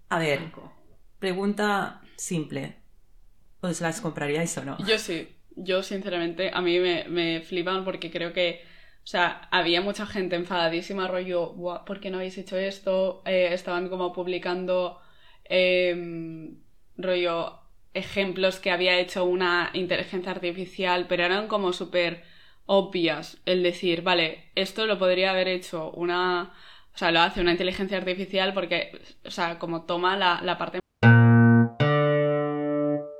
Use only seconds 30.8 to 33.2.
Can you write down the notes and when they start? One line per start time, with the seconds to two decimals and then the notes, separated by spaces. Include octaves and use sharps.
31.03 A#2
31.80 D3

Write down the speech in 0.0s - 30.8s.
A ver, Blanco. pregunta simple. ¿Os las compraríais o no? Yo sí, yo sinceramente, a mí me, me flipan porque creo que, o sea, había mucha gente enfadadísima, rollo, "Buah, ¿por qué no habéis hecho esto? Eh, estaban como publicando, em, rollo, ejemplos que había hecho una inteligencia artificial, pero eran como súper obvias. El decir, vale, esto lo podría haber hecho una... O sea, lo hace una inteligencia artificial porque, o sea, como toma la, la parte